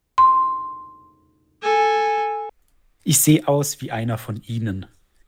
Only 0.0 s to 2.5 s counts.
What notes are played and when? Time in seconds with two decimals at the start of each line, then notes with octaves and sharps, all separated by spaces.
0.18 C6
1.62 A4 G#5